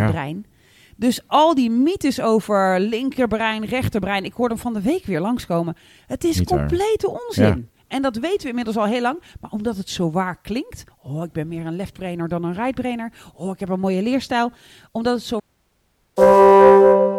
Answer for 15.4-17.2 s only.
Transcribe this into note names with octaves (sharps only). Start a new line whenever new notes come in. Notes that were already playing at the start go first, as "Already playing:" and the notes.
G3 C5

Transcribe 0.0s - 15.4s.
het brein. Dus al die mythes over linkerbrein, rechterbrein, ik hoorde hem van de week weer langskomen. Het is Niet waar. complete onzin. Ja. En dat weten we inmiddels al heel lang. Maar omdat het zo waar klinkt. Oh, ik ben meer een leftbrainer dan een rightbrainer. Oh, ik heb een mooie leerstijl. Omdat het zo